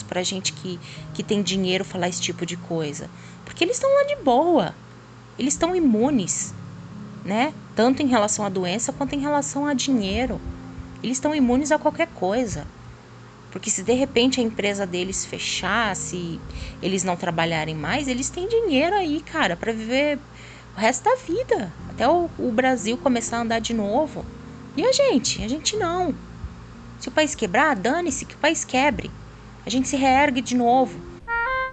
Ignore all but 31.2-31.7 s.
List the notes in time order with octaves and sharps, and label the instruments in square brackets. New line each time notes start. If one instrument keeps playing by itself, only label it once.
[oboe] A#4
C5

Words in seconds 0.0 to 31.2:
para a gente que, que tem dinheiro falar esse tipo de coisa. Porque eles estão lá de boa. Eles estão imunes, né? Tanto em relação à doença quanto em relação a dinheiro. Eles estão imunes a qualquer coisa. Porque se de repente a empresa deles fechar, se eles não trabalharem mais, eles têm dinheiro aí, cara, para viver o resto da vida. Até o, o, Brasil começar a andar de novo. E a gente? A gente não. Se o país quebrar, dane-se que o país quebre. A gente se reergue de novo.